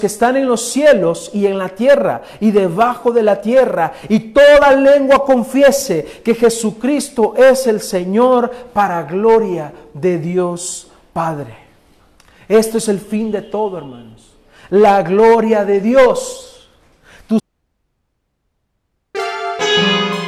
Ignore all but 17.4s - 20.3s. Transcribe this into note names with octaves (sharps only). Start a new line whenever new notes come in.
G4 A4 F5
B3 G#4
F3 G3
C6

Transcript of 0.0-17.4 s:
que están en los cielos y en la tierra y debajo de la tierra, y toda lengua confiese que Jesucristo es el Señor para gloria de Dios Padre. Esto es el fin de todo, hermanos. La gloria de Dios. Tu